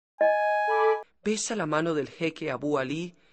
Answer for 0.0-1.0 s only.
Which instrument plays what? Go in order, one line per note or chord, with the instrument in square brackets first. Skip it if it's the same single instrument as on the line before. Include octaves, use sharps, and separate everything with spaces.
[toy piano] D#5 [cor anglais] G#5
[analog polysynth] A4 B5 D6